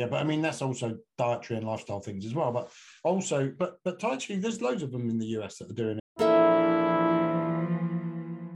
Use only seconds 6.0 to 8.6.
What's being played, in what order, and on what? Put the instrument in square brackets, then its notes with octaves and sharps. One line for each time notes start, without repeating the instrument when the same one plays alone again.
[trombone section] A#1 D4 E4 [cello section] E3 F3 [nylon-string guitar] A#3 A4 E5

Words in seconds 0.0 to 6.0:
Yeah, but I mean that's also dietary and lifestyle things as well. But also, but but Tai Chi, there's loads of them in the US that are doing